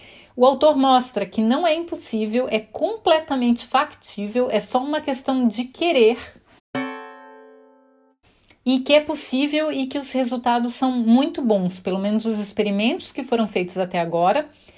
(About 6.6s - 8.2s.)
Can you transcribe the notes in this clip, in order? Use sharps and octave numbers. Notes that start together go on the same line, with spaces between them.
C4 A4 C#5 F#5